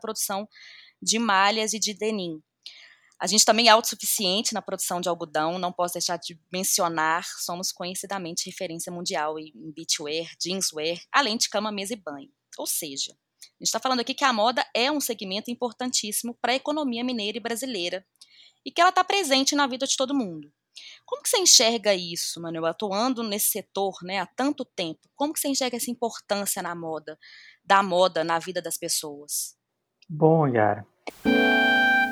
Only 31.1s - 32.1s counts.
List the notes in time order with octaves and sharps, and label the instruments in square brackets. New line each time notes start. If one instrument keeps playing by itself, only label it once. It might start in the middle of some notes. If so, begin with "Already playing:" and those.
[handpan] A3 B3 C#4 [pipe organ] G5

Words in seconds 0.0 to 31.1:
produção de malhas e de denim. A gente também é autossuficiente na produção de algodão, não posso deixar de mencionar, somos conhecidamente referência mundial em beachwear, jeanswear, além de cama, mesa e banho. Ou seja, a gente está falando aqui que a moda é um segmento importantíssimo para a economia mineira e brasileira e que ela está presente na vida de todo mundo. Como que você enxerga isso, Manuel, atuando nesse setor né, há tanto tempo? Como que você enxerga essa importância na moda, da moda na vida das pessoas? Bom, Yara,